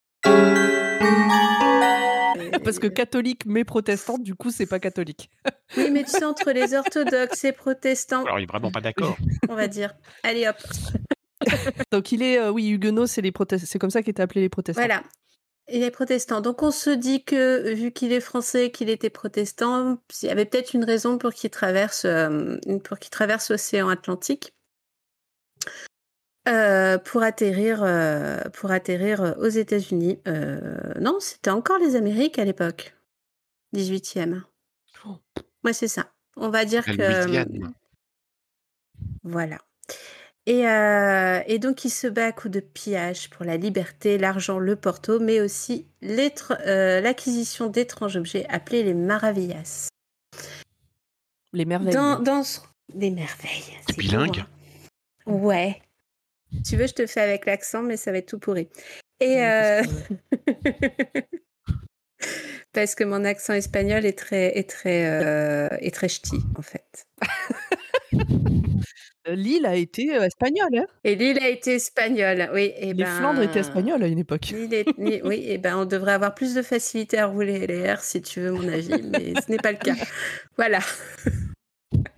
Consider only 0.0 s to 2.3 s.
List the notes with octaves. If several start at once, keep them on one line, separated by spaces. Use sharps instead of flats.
G3 C#4 G#4 E5 F6 B6
G6 B6
G#3 A3 C#6 D6 A#6
G#5 A#5 D6 G#6 A6 F#7
C#4 B4
F#5 A#5 B6 G7